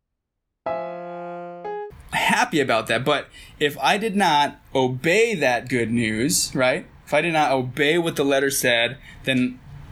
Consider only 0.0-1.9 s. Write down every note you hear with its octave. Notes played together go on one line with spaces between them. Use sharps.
F3 E5 G#5
G#4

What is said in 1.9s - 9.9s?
happy about that. But if I did not obey that good news, right? If I did not obey what the letter said, then